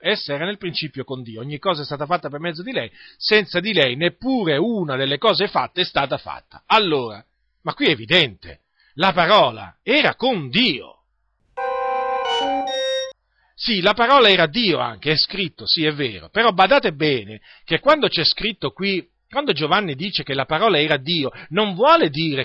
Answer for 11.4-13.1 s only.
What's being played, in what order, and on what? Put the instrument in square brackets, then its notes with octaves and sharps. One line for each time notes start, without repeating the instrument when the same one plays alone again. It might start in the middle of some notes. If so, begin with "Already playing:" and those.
[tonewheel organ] B4 C5 [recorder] G5
[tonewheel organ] A#4 F#5 F#6
[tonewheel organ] C#4 [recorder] G5
[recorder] C5 [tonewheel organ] A#6